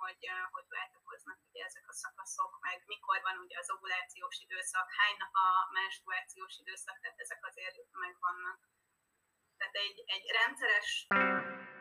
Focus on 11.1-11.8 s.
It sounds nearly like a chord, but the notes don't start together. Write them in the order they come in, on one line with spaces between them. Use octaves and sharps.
G3 C4 F#4